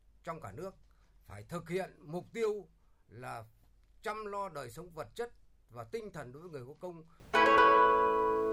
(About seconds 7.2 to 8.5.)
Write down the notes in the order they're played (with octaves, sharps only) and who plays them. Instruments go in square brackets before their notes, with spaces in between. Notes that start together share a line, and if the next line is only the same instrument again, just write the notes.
[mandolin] A3 C#4 E4 B4
C#5
B4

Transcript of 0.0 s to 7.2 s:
trong cả nước phải thực hiện mục tiêu là chăm lo đời sống vật chất và tinh thần đối với người có công